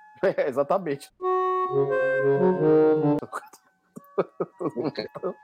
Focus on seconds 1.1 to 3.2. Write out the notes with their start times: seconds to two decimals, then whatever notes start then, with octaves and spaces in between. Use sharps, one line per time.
1.22 F#4
1.71 C#3
1.91 C5
2.20 C#3
2.37 F#3
2.56 D#3
2.99 D3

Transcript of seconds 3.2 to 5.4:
todo mundo